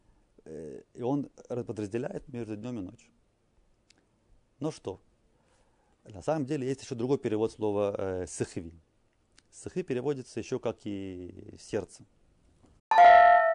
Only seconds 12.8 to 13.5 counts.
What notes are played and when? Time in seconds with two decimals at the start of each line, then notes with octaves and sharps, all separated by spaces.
12.91 A5
12.98 F5
13.05 E5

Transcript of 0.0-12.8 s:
Э, и он подразделяет между днем и ночью. Но что? На самом деле есть еще другой перевод слова э, сахви. Сахви переводится еще как и сердце.